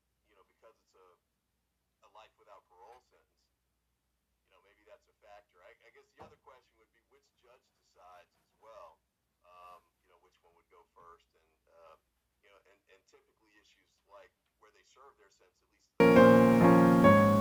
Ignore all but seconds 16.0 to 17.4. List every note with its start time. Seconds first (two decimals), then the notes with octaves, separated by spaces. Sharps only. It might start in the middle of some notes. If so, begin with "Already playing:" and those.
Already playing: A#2 F3 A#3 C#4 A#4 C#5
16.16 A#2 C5
16.61 F3 A#3 C#4
17.04 G#2 C#5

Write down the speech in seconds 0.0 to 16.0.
you know, because it's a a life without parole sentence. You know, maybe that's a factor. I, I guess the other question would be which judge decides as well. Um, you know, which one would go first, and uh, you know, and, and typically issues like where they serve their sentence, at least at